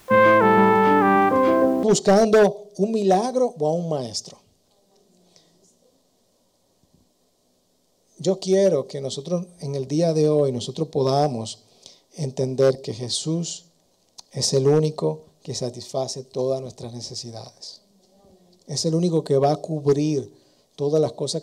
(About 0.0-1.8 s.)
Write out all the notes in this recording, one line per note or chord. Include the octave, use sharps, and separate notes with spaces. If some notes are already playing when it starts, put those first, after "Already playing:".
A2 C5
E4
G3 A4
G3
G3
D4
G3 G4
G3
C4 C5
E4
C4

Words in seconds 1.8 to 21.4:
buscando un milagro o a un maestro? Yo quiero que nosotros en el día de hoy nosotros podamos entender que Jesús es el único que satisface todas nuestras necesidades. Es el único que va a cubrir todas las cosas